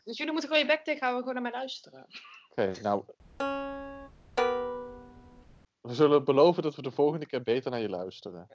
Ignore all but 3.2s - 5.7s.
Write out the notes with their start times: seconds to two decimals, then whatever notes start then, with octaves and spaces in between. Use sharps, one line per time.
3.40 C#4
4.37 B3 G4 A#4 B4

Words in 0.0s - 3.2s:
Dus jullie moeten gewoon je bek tegen houden en gewoon naar mij luisteren. Oké, nou,